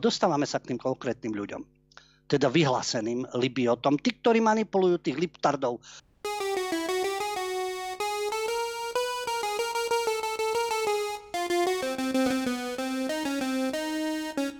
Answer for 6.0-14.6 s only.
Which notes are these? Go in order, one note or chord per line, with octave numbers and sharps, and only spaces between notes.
G#4
G4
F#4
E4
F#4
G4
G#4
F#4
G#4
A4
A#4
B4
A#4
G#4
A#4
A#4
A#4
A4
A4
A4
A#4
A4
G#4
F4
F4
F#4
C4
C4
C4
B3
C4
B3
C4
D#4
C#4
C4
D#4
C#4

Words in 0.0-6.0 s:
A dostávame sa k tým konkrétnym ľuďom teda vyhláseným Libiotom, tí, ktorí manipulujú tých Liptardov